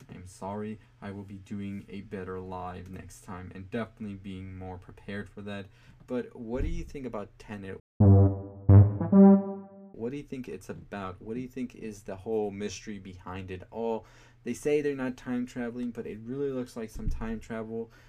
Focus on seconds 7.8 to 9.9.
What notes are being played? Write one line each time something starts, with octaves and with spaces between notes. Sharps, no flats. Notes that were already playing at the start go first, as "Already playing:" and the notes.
G#2
G2
G2
G#2
E3
G3